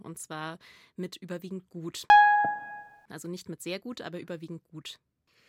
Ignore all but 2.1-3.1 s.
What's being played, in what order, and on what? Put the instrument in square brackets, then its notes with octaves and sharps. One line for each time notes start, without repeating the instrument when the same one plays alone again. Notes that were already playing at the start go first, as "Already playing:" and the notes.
Already playing: [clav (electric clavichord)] G#5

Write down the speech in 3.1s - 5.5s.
Also nicht mit sehr gut, aber überwiegend gut.